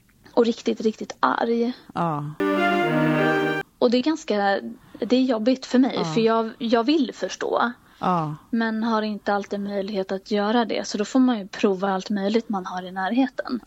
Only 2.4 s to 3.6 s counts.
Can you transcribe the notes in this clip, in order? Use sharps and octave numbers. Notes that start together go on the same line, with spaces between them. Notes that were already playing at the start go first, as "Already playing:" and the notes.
Already playing: G3 D4
F4 F5
D#3 B3 D4
G4 G5